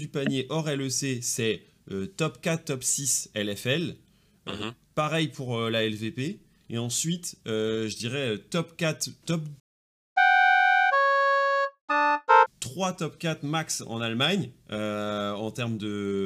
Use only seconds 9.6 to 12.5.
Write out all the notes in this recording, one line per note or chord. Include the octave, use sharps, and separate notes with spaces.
F#5 G5
C#5
D4 A5 D#6
A4 A#4 C5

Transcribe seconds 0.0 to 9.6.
du panier hors LEC c'est top 4, top 6 LFL, mm-hmm. pareil pour la LVP, et ensuite, euh, je dirais top 4, top